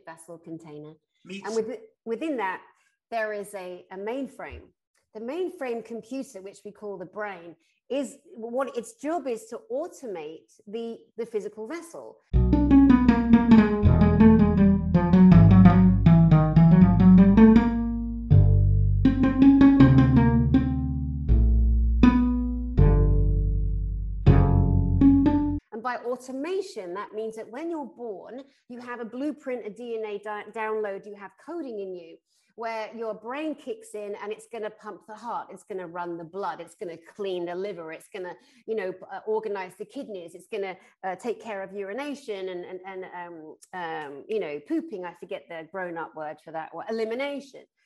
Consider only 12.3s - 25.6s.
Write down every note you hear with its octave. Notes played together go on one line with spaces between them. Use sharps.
B1 B2
D4
C#4
B3
A#3
A#3
A3
G#3
F1 E2 B2
G#3
A3
G#3
G3
F3
F#3
A1 G#2 E3
F#3
F3
F#3
E3
D#3
E3
F#3
A1 G#2 F3
F#3
G3
A3
A#3
G1 G2 D3
C4
C4
C#4
C#4
D2 C3 C4
C4
A#3
C4
A#1 A2
B3
G1 F2 D3
F#1 F2 C#3
C#4
D4